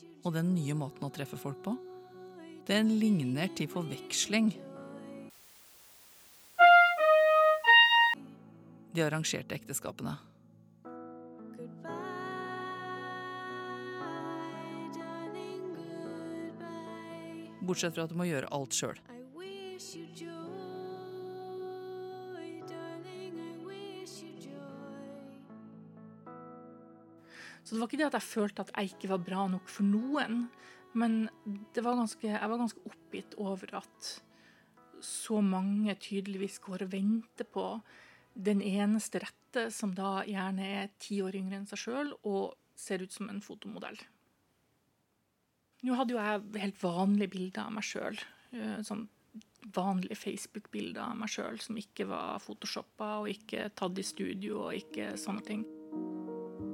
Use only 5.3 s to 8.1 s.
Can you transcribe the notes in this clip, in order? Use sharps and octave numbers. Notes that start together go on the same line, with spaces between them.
F5
D#5
A#5